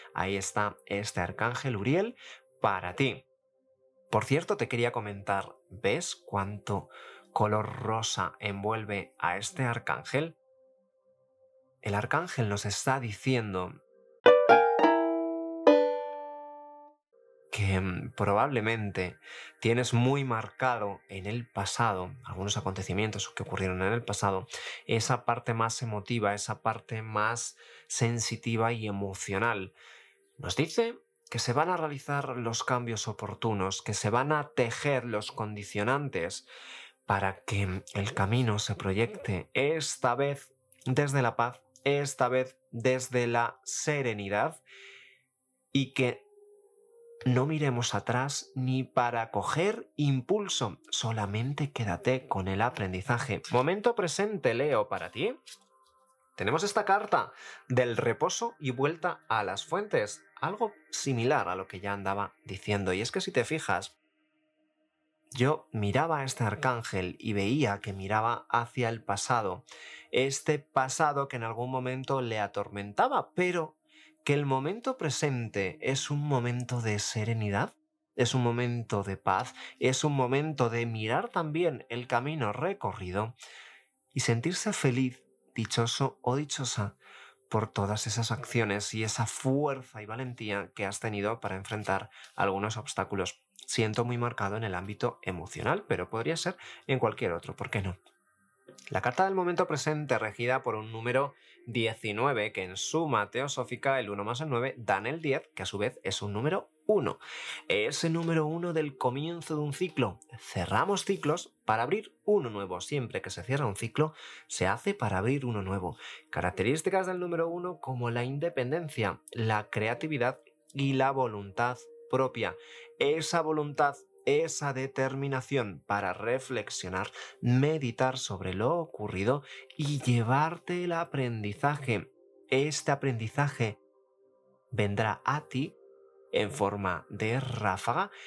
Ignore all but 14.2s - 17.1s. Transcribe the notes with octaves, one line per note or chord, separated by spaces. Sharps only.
B4 D5
A#4 F5 G5 G#5
E4 A#5
D4 B4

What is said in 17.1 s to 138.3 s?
que mm, probablemente tienes muy marcado en el pasado, algunos acontecimientos que ocurrieron en el pasado, esa parte más emotiva, esa parte más sensitiva y emocional. Nos dice que se van a realizar los cambios oportunos, que se van a tejer los condicionantes para que el camino se proyecte esta vez desde la paz, esta vez desde la serenidad y que no miremos atrás ni para coger impulso, solamente quédate con el aprendizaje. Momento presente, Leo, para ti. Tenemos esta carta del reposo y vuelta a las fuentes, algo similar a lo que ya andaba diciendo. Y es que si te fijas, yo miraba a este arcángel y veía que miraba hacia el pasado, este pasado que en algún momento le atormentaba, pero que el momento presente es un momento de serenidad, es un momento de paz, es un momento de mirar también el camino recorrido y sentirse feliz, dichoso o dichosa por todas esas acciones y esa fuerza y valentía que has tenido para enfrentar algunos obstáculos siento muy marcado en el ámbito emocional, pero podría ser en cualquier otro, ¿por qué no? La carta del momento presente, regida por un número 19, que en suma teosófica, el 1 más el 9, dan el 10, que a su vez es un número 1. Ese número 1 del comienzo de un ciclo. Cerramos ciclos para abrir uno nuevo. Siempre que se cierra un ciclo, se hace para abrir uno nuevo. Características del número 1 como la independencia, la creatividad y la voluntad propia, esa voluntad, esa determinación para reflexionar, meditar sobre lo ocurrido y llevarte el aprendizaje. Este aprendizaje vendrá a ti en forma de ráfaga,